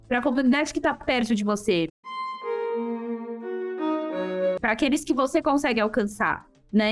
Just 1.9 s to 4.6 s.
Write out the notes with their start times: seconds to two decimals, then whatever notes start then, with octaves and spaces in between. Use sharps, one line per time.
2.05 C6
2.43 G#4 A#4
2.73 A#3
3.41 F#4
3.78 D#4
4.13 F#3 C#5